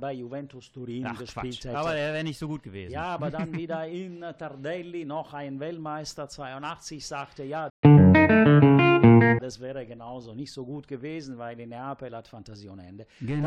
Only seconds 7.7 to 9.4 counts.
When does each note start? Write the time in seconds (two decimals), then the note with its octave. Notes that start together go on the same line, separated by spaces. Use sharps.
7.85 D3
7.97 F#2
8.15 D#4
8.29 A3
8.46 D3
8.62 C#3
8.79 F4
9.03 A#2
9.21 A#3